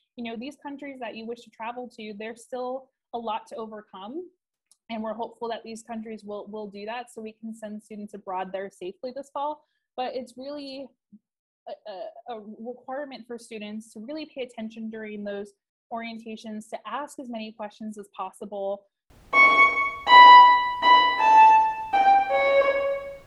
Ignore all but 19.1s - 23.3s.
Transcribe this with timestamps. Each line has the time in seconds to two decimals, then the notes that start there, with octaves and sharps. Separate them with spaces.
19.34 C#6
20.08 B5
20.83 B5
21.20 A5
21.93 G5
22.31 C#5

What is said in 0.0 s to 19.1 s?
you know, these countries that you wish to travel to, there's still a lot to overcome. And we're hopeful that these countries will, will do that so we can send students abroad there safely this fall. But it's really a, a requirement for students to really pay attention during those orientations to ask as many questions as possible